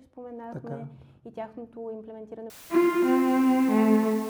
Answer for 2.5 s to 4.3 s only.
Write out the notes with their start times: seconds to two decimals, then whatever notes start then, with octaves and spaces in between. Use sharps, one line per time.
2.71 F4
3.05 C4
3.71 A3